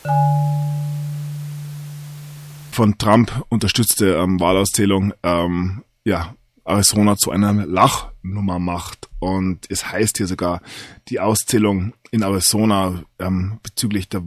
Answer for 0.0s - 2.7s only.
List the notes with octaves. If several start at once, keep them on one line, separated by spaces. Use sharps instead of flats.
D3 G#5